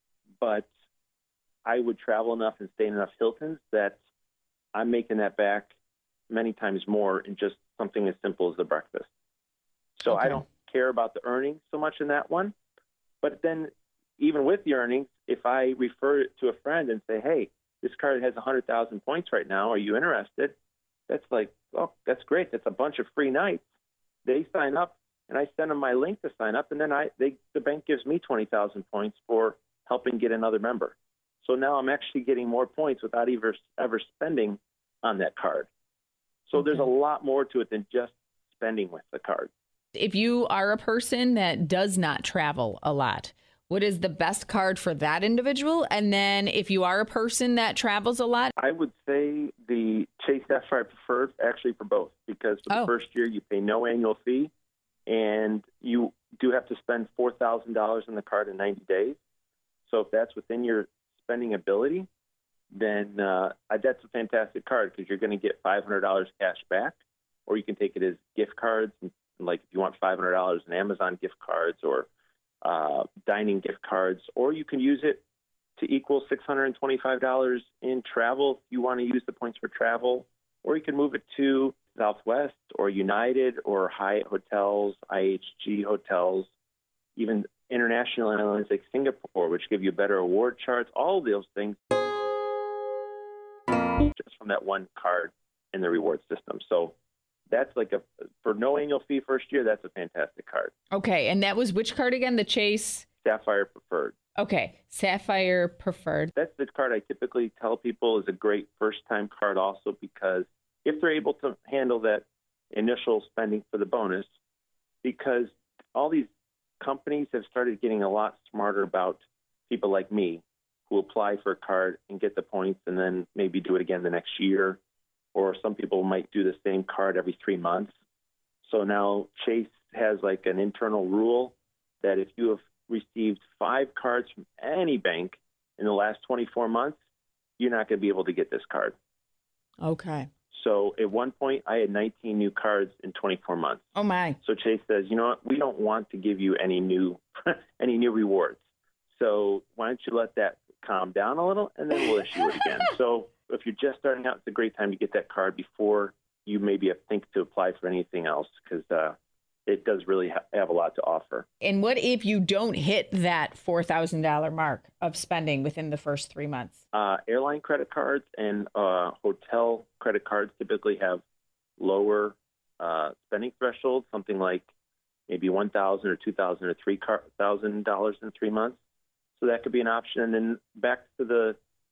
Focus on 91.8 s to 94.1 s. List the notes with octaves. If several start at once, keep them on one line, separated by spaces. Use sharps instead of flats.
G#4 C5
F2 A#3 B5
G1 D4